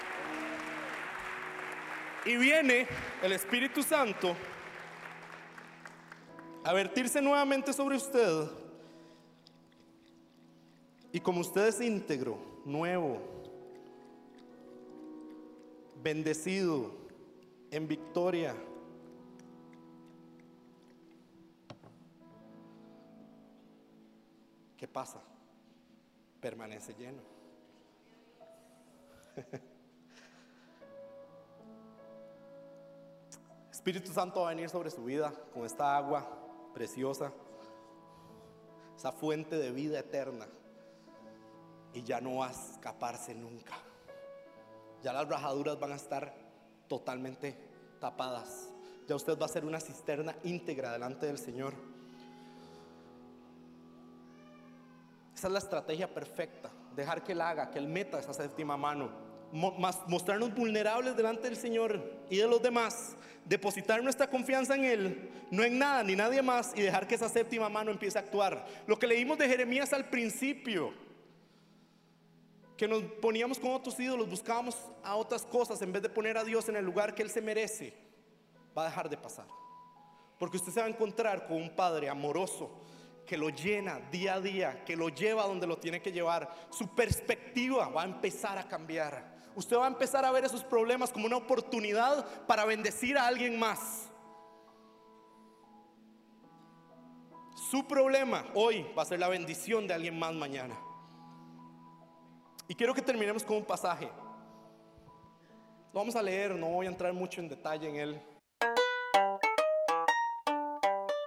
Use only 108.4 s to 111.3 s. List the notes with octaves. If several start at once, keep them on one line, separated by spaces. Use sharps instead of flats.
A#3
B4
G3
A4
D#5
E3
A#5
D4
G3
D5